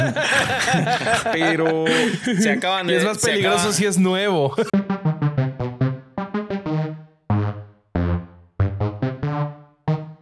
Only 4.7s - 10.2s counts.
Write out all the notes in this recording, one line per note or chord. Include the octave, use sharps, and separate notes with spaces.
G3
G3
D#3
D3
C3
B2
C3
G3
G#3
G3
D#3
G#2
F2
G2
G#2
C3
D3
D#3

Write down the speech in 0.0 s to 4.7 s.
Pero se acaban de, es más peligroso si es nuevo.